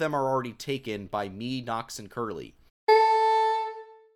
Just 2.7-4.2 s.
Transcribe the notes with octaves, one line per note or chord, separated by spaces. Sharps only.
A4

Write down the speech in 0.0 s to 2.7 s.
them are already taken by me, Knox, and Curly.